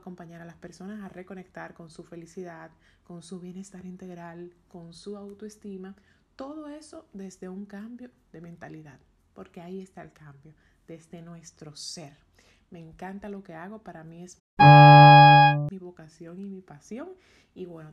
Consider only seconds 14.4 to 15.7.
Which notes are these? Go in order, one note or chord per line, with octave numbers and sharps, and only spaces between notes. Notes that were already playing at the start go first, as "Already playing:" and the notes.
D3 G#5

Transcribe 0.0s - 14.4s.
acompañar a las personas a reconectar con su felicidad, con su bienestar integral, con su autoestima, todo eso desde un cambio de mentalidad, porque ahí está el cambio, desde nuestro ser. Me encanta lo que hago, para mí es